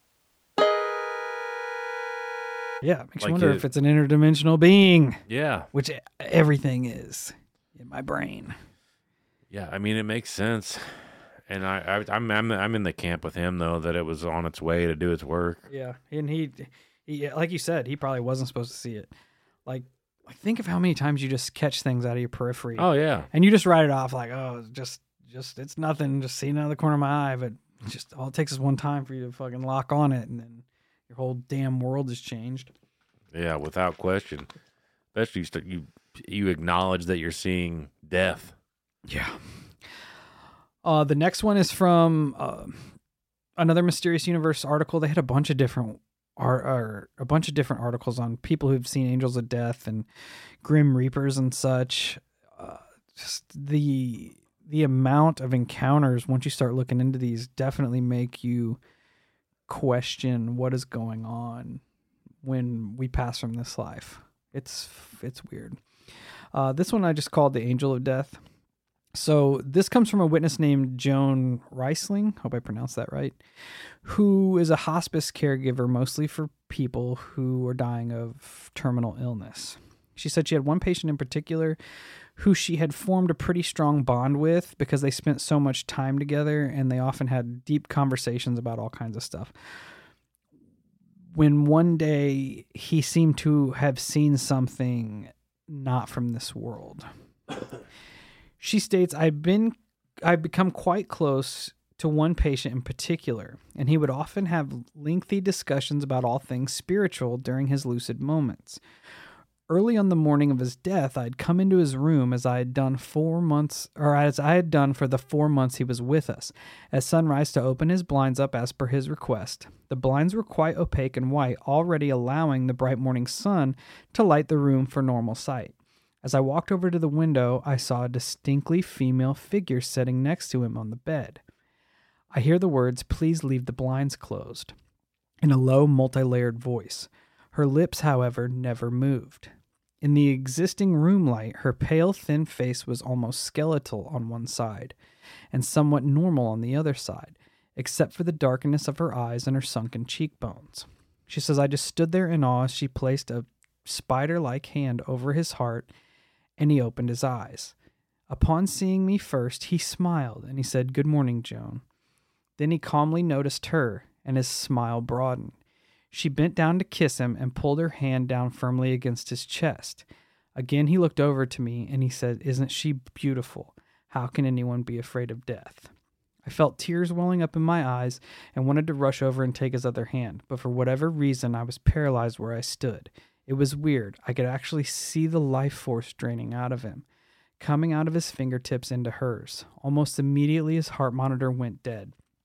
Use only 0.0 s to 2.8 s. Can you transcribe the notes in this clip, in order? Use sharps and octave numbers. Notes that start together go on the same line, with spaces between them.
G#4 A#4 B4 D#5 G#5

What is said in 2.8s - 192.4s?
yeah, it makes Like you wonder it- if it's an interdimensional being, Yeah. which everything is in my brain. Yeah, I mean it makes sense, and I, I I'm, I'm I'm in the camp with him though that it was on its way to do its work. Yeah, and he, he, like you said, he probably wasn't supposed to see it. Like, like think of how many times you just catch things out of your periphery, Oh yeah, and you just write it off like, oh, it's just, just it's nothing, just seeing out of the corner of my eye. But just all it takes is one time for you to fucking lock on it, and then your whole damn world has changed. yeah, without question. Especially you st- you you acknowledge that you're seeing death. Yeah. Uh, the next one is from uh, another mysterious universe article. They had a bunch of different ar- or a bunch of different articles on people who've seen angels of death and grim reapers and such. Uh, just the the amount of encounters once you start looking into these definitely make you question what is going on when we pass from this life. It's it's weird. Uh, this one I just called the angel of death. So this comes from a witness named Joan Reisling. Hope I pronounced that right. Who is a hospice caregiver mostly for people who are dying of terminal illness. She said she had one patient in particular who she had formed a pretty strong bond with because they spent so much time together and they often had deep conversations about all kinds of stuff. When one day he seemed to have seen something not from this world. She states, I've been I've become quite close to one patient in particular, and he would often have lengthy discussions about all things spiritual during his lucid moments. Early on the morning of his death, I'd come into his room as I had done four months, or as I had done for the four months he was with us, at sunrise to open his blinds up as per his request. The blinds were quite opaque and white, already allowing the bright morning sun to light the room for normal sight. As I walked over to the window, I saw a distinctly female figure sitting next to him on the bed. I hear the words, Please leave the blinds closed, in a low, multi layered voice. Her lips, however, never moved. In the existing room light, her pale, thin face was almost skeletal on one side and somewhat normal on the other side, except for the darkness of her eyes and her sunken cheekbones. She says, I just stood there in awe as she placed a spider like hand over his heart and he opened his eyes. Upon seeing me first, he smiled and he said, Good morning, Joan. Then he calmly noticed her, and his smile broadened. She bent down to kiss him and pulled her hand down firmly against his chest. Again, he looked over to me and he said, Isn't she beautiful? How can anyone be afraid of death? I felt tears welling up in my eyes and wanted to rush over and take his other hand, but for whatever reason, I was paralyzed where I stood. It was weird. I could actually see the life force draining out of him, coming out of his fingertips into hers. Almost immediately, his heart monitor went dead,